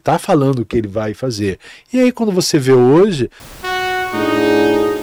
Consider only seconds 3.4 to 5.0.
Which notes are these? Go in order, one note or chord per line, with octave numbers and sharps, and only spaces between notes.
F#4
A2 D4 D#4 F#4 G#4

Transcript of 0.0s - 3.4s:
está falando o que ele vai fazer. E aí, quando você vê hoje,